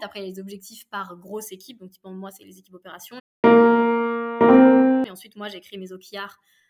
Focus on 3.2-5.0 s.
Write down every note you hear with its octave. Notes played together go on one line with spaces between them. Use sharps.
A#3
A#3
C4